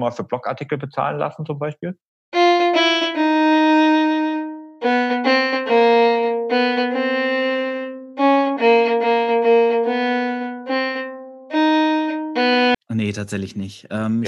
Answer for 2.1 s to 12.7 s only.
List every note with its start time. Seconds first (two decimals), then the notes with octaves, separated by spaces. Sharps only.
2.33 F4
2.74 E4
3.15 D#4
4.82 B3
5.25 C4
5.67 A#3
6.50 B3
6.92 C4
8.18 C#4
8.58 A#3
9.01 A#3
9.42 A#3
9.84 B3
10.67 C4
11.51 D#4
12.35 B3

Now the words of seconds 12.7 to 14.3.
Nee, tatsächlich nicht. Ähm, okay.